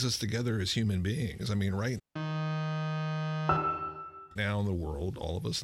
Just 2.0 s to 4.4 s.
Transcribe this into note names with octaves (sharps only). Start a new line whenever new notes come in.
D#3
E6